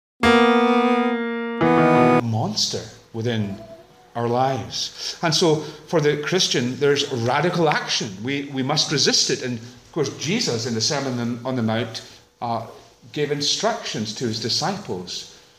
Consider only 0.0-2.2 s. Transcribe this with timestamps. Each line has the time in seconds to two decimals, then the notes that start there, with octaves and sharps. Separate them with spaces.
0.23 A#3 B3
1.60 E3 B3
1.78 D#3
1.95 B2